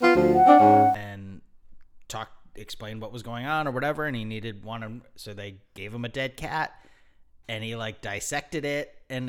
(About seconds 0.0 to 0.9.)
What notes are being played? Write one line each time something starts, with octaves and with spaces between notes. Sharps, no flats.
B3 F4
D2 F3
F#5
C4 D4
G#2 C#4